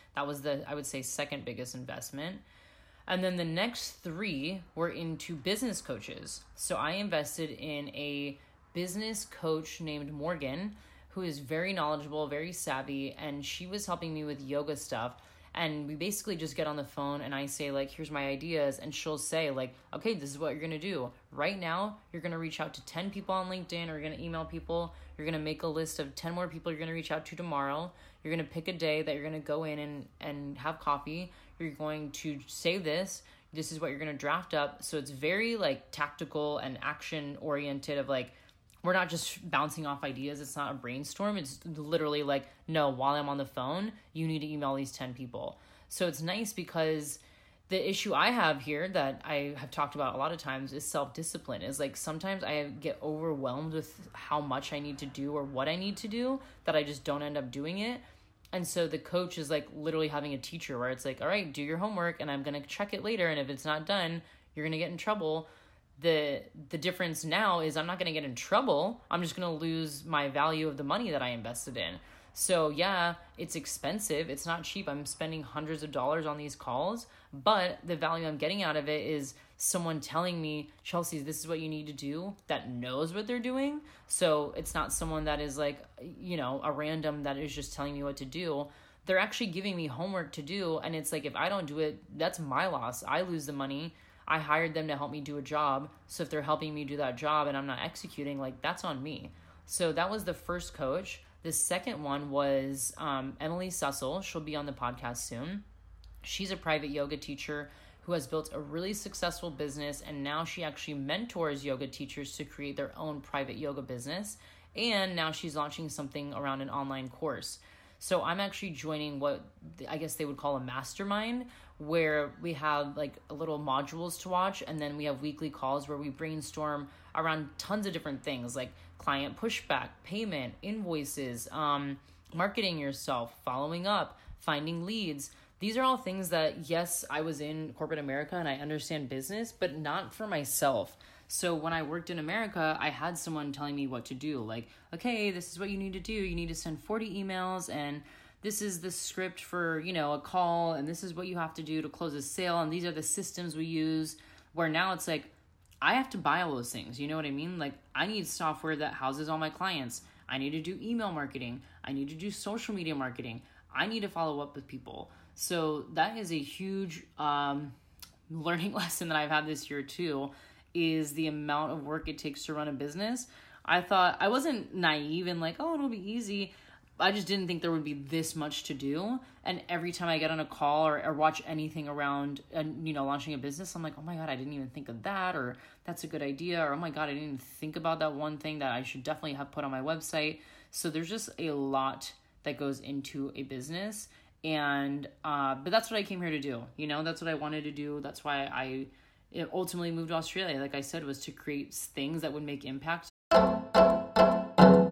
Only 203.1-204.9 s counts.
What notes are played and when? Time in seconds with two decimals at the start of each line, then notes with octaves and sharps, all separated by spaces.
203.32 A3 C4 E4
203.75 A3 C4 E4
204.16 A3 C4 E4
204.58 F2 C#3 E3 A3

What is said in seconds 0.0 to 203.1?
That was the, I would say, second biggest investment. And then the next three were into business coaches. So I invested in a business coach named Morgan, who is very knowledgeable, very savvy, and she was helping me with yoga stuff and we basically just get on the phone and I say like here's my ideas and she'll say like okay this is what you're going to do. Right now you're going to reach out to 10 people on LinkedIn or you're going to email people. You're going to make a list of 10 more people you're going to reach out to tomorrow. You're going to pick a day that you're going to go in and and have coffee. You're going to say this. This is what you're going to draft up. So it's very like tactical and action oriented of like we're not just bouncing off ideas. It's not a brainstorm. It's literally like, no, while I'm on the phone, you need to email these 10 people. So it's nice because the issue I have here that I have talked about a lot of times is self discipline. Is like sometimes I get overwhelmed with how much I need to do or what I need to do that I just don't end up doing it. And so the coach is like literally having a teacher where it's like, all right, do your homework and I'm going to check it later. And if it's not done, you're going to get in trouble the the difference now is I'm not going to get in trouble. I'm just going to lose my value of the money that I invested in. So, yeah, it's expensive. It's not cheap. I'm spending hundreds of dollars on these calls, but the value I'm getting out of it is someone telling me, Chelsea, this is what you need to do that knows what they're doing. So, it's not someone that is like, you know, a random that is just telling me what to do. They're actually giving me homework to do. And it's like, if I don't do it, that's my loss. I lose the money I hired them to help me do a job. So if they're helping me do that job and I'm not executing, like that's on me. So that was the first coach. The second one was um, Emily Sussel. She'll be on the podcast soon. She's a private yoga teacher who has built a really successful business and now she actually mentors yoga teachers to create their own private yoga business. And now she's launching something around an online course. So I'm actually joining what I guess they would call a mastermind, where we have like little modules to watch, and then we have weekly calls where we brainstorm around tons of different things like client pushback, payment, invoices, um, marketing yourself, following up, finding leads. These are all things that, yes, I was in corporate America and I understand business, but not for myself. So when I worked in America, I had someone telling me what to do. Like, okay, this is what you need to do. You need to send 40 emails and this is the script for, you know, a call and this is what you have to do to close a sale and these are the systems we use. Where now it's like I have to buy all those things. You know what I mean? Like I need software that houses all my clients. I need to do email marketing. I need to do social media marketing. I need to follow up with people. So that is a huge um, learning lesson that I've had this year too is the amount of work it takes to run a business. I thought I wasn't naive and like, oh, it'll be easy. I just didn't think there would be this much to do. And every time I get on a call or, or watch anything around, and you know, launching a business, I'm like, oh my god, I didn't even think of that, or that's a good idea, or oh my god, I didn't even think about that one thing that I should definitely have put on my website. So there's just a lot that goes into a business, and uh, but that's what I came here to do. You know, that's what I wanted to do. That's why I ultimately moved to Australia, like I said, was to create things that would make impacts